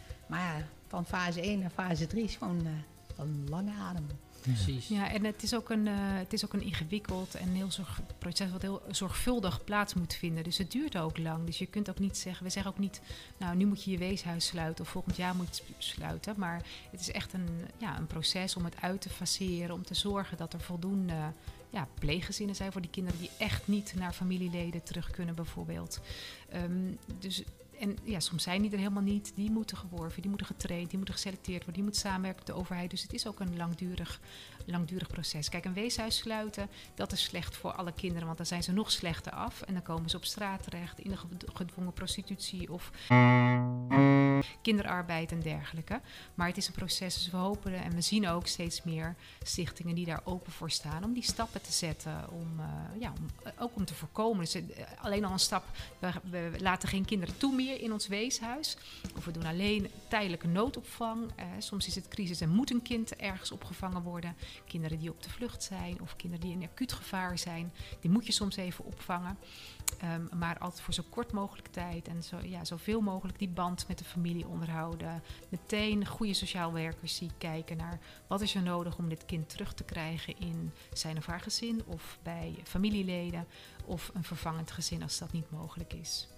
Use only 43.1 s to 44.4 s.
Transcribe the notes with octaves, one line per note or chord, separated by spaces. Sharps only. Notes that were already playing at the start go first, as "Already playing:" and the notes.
Already playing: B2
C#3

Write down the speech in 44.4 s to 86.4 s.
kinderarbeid en dergelijke. Maar het is een proces, dus we hopen en we zien ook steeds meer stichtingen die daar open voor staan om die stappen te zetten. Om, eh, ja, om, eh, ook om te voorkomen. Dus eh, alleen al een stap, we laten geen kinderen toe meer in ons weeshuis. Of we doen alleen tijdelijke noodopvang. Eh, soms is het crisis en moet een kind ergens opgevangen worden. Kinderen die op de vlucht zijn of kinderen die in acuut gevaar zijn, die moet je soms even opvangen. Ehm, maar altijd voor zo kort mogelijk tijd en zo, ja, zoveel mogelijk die band met de familie onderhouden. Meteen goede sociaal werkers die kijken naar wat is er nodig om dit kind terug te krijgen in zijn of haar gezin of bij familieleden of een vervangend gezin als dat niet mogelijk is.